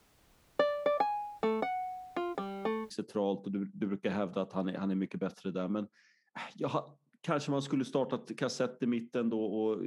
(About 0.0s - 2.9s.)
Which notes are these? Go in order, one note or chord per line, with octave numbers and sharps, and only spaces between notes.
D5
D5
G#5
A3
F#5
F4
G3
A3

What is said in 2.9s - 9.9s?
centralt och du, du brukar hävda att han är, han är mycket bättre där men äh, jag har, kanske man skulle startat Kassett i mitten då och